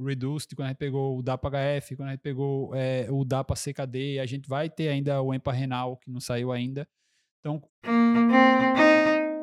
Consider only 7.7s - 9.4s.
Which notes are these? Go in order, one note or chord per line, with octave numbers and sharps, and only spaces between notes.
A#3
C4
D#4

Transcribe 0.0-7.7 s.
Reduced, quando a gente pegou o DAPA-HF, quando a gente pegou é, o DAPA-CKD, a gente vai ter ainda o EMPA renal, que não saiu ainda. Então,